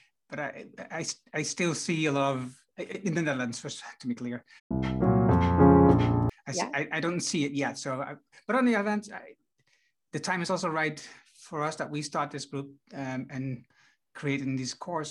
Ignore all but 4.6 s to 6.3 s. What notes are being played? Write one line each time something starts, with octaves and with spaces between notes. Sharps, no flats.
C2
A#2 F#3 A#3
F2
C#3 F3 G#3 C#4
A#1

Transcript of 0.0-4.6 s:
but I, I, I still see a lot of in the Netherlands. First, to be clear,